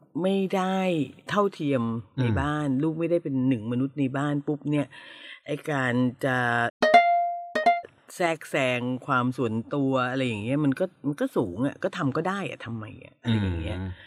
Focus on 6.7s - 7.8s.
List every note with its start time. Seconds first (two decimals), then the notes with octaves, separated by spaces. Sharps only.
6.82 D#5
6.94 F5
7.55 D#5
7.66 F5